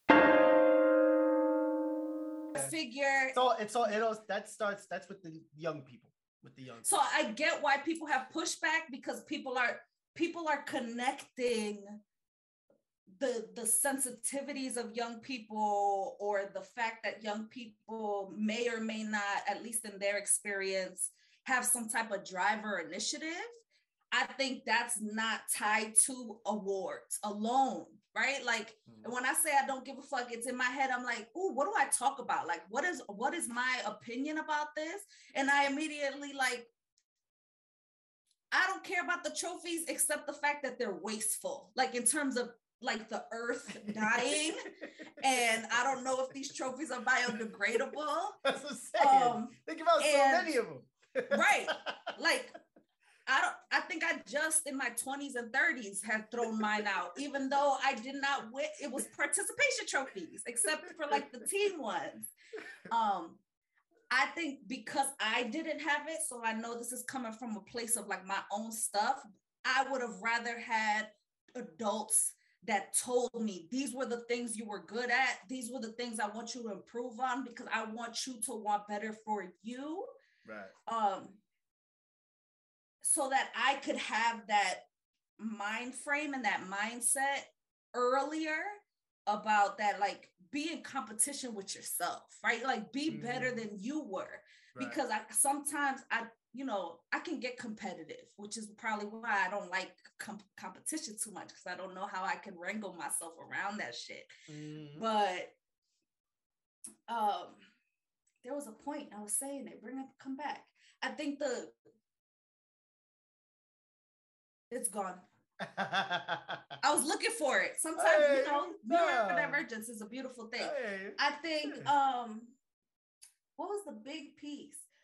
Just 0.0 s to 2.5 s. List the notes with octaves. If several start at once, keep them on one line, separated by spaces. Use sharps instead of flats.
D4 D#4 C5 C#5 D#5 F5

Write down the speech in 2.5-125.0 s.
I figure so it's all it all that starts that's with the young people with the young. So people. I get why people have pushback because people are people are connecting the the sensitivities of young people or the fact that young people may or may not at least in their experience have some type of driver initiative i think that's not tied to awards alone right like mm. when i say i don't give a fuck it's in my head i'm like oh what do i talk about like what is what is my opinion about this and i immediately like I don't care about the trophies except the fact that they're wasteful. Like in terms of like the earth dying and i don't know if these trophies are biodegradable. That's what i'm saying. Um, think about so many of them right. Like i don't i think i just in my 20s and 30s had thrown mine out even though i did not win it was participation trophies except for like the team ones. Um I think because I didn't have it, so I know this is coming from a place of like my own stuff. I would have rather had adults that told me these were the things you were good at. These were the things I want you to improve on because I want you to want better for you. Right. Um, so that I could have that mind frame and that mindset earlier about that like be in competition with yourself right like be mm-hmm. better than you were right. because i sometimes i you know, I can get competitive, which is probably why I don't like com- competition too much because I don't know how I can wrangle myself around that shit. Mm-hmm. But um there was a point I was saying it, bring it, come back. I think the it's gone. I was looking for it. Sometimes hey, you know, neurodivergence is a beautiful thing. Hey, I think um what was the big piece?